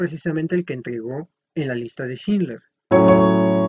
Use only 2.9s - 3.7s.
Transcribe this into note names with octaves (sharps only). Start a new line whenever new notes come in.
A2 F#3 C#4 C#5
C#5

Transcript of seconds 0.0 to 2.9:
precisamente el que entregó en la lista de Schindler,